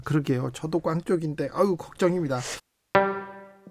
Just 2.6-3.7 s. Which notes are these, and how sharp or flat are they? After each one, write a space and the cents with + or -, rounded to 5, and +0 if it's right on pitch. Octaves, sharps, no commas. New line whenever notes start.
G3 -5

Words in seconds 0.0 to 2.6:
그러게요. 저도 꽝 쪽인데 아유 걱정입니다.